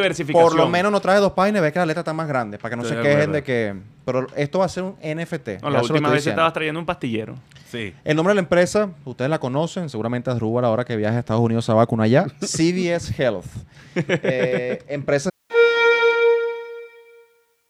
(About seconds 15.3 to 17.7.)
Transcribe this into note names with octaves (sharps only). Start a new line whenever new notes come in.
A#4